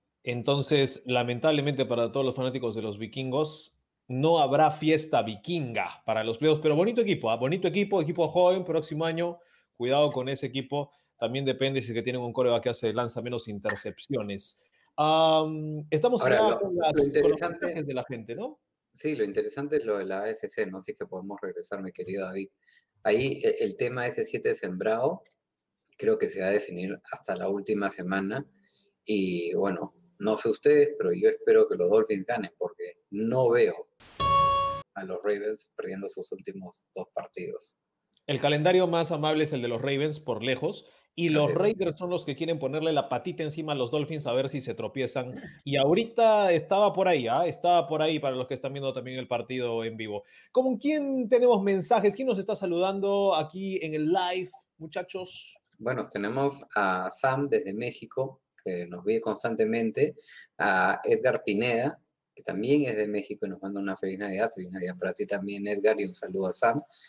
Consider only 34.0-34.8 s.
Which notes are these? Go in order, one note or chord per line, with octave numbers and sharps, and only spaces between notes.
C#5